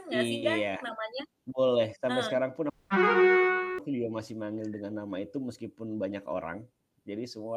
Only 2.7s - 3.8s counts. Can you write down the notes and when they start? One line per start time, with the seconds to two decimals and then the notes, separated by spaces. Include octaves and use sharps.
2.91 G3
2.96 F#4
3.02 G#4
3.08 A#4
3.13 F#4